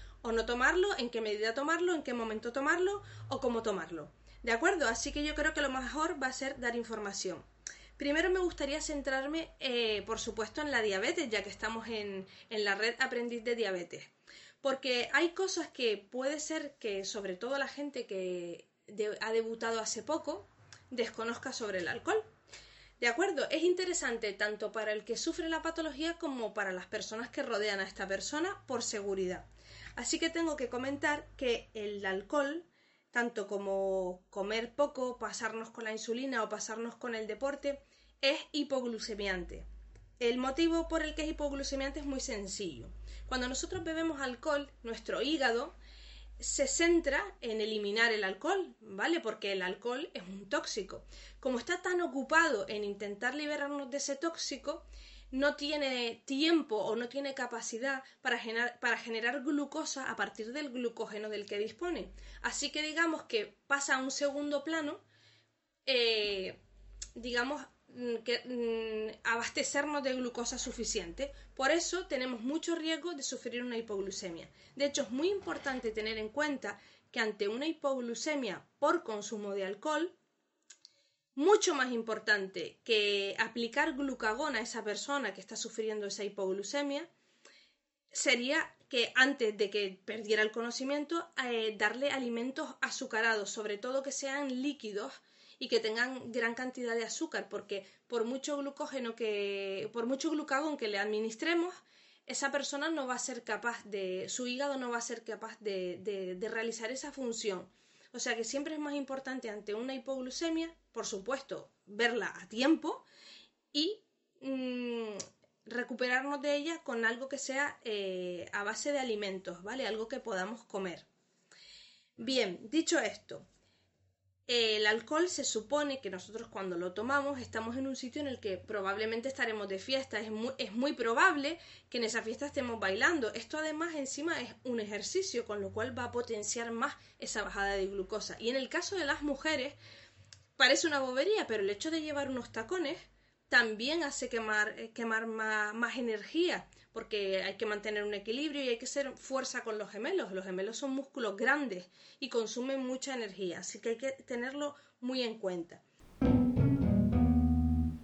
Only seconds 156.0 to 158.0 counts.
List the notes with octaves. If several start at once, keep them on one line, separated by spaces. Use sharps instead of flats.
F#1 F2 B3 C4
D1 C3 A#3 C#4
E2 A#2 G3 G#3
D#2 A#3 B3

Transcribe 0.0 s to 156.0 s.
o no tomarlo, en qué medida tomarlo, en qué momento tomarlo o cómo tomarlo. ¿De acuerdo? Así que yo creo que lo mejor va a ser dar información. Primero me gustaría centrarme, eh, por supuesto, en la diabetes, ya que estamos en, en la red Aprendiz de Diabetes. Porque hay cosas que puede ser que, sobre todo la gente que ha debutado hace poco, desconozca sobre el alcohol. De acuerdo, es interesante tanto para el que sufre la patología como para las personas que rodean a esta persona por seguridad. Así que tengo que comentar que el alcohol tanto como comer poco, pasarnos con la insulina o pasarnos con el deporte, es hipoglucemiante. El motivo por el que es hipoglucemiante es muy sencillo. Cuando nosotros bebemos alcohol, nuestro hígado se centra en eliminar el alcohol, ¿vale? Porque el alcohol es un tóxico. Como está tan ocupado en intentar liberarnos de ese tóxico, no tiene tiempo o no tiene capacidad para generar, glucosa a partir del glucógeno del que dispone. Así que digamos que pasa a un segundo plano, eh, digamos, que mm, abastecernos de glucosa suficiente. Por eso tenemos mucho riesgo de sufrir una hipoglucemia. De hecho, es muy importante tener en cuenta que ante una hipoglucemia por consumo de alcohol, mucho más importante que aplicar glucagón a esa persona que está sufriendo esa hipoglucemia sería que antes de que perdiera el conocimiento eh, darle alimentos azucarados, sobre todo que sean líquidos y que tengan gran cantidad de azúcar, porque por mucho glucógeno que, por mucho glucagón que le administremos, esa persona no va a ser capaz de, su hígado no va a ser capaz de, de, realizar esa función. O sea que siempre es más importante ante una hipoglucemia, por supuesto, verla a tiempo y mmm, recuperarnos de ella con algo que sea eh, a base de alimentos, ¿vale? Algo que podamos comer. Bien, dicho esto, el alcohol se supone que nosotros cuando lo tomamos estamos en un sitio en el que probablemente estaremos de fiesta. Es muy, es muy, probable que en esa fiesta estemos bailando. Esto además encima es un ejercicio, con lo cual va a potenciar más esa bajada de glucosa. Y en el caso de las mujeres, parece una bobería, pero el hecho de llevar unos tacones también hace quemar, eh, quemar más, más, energía, porque hay que mantener un equilibrio y hay que ser fuerza con los gemelos. Los gemelos son músculos grandes y consumen mucha energía, así que hay que tenerlo muy en cuenta.